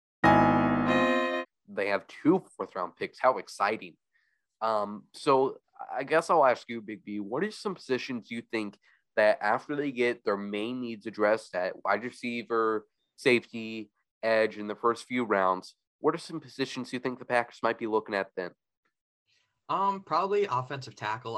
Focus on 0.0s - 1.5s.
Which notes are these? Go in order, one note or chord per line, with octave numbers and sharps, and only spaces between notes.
G#1 B3 D#4 E4 G#5 A#6
C4 F4 D#5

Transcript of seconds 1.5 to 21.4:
They have two fourth round picks. How exciting! Um, so I guess I'll ask you, Big B, what are some positions you think that after they get their main needs addressed at wide receiver, safety, edge in the first few rounds, what are some positions you think the Packers might be looking at then? Um, probably offensive tackle.